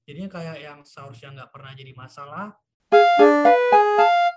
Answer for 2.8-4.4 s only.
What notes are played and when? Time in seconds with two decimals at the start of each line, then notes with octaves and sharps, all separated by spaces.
2.92 G#4 F5
3.19 D4 G#4
3.45 B4 F5
3.72 G#4 G#5
3.98 F5 A5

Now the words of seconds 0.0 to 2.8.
Jadinya kayak yang seharusnya nggak pernah jadi masalah,